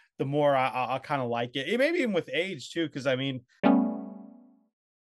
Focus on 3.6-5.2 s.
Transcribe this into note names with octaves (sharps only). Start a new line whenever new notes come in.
G3 A3 B3 C#4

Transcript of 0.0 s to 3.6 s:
the more I, I kind of like it. it. Maybe even with age too, because I mean,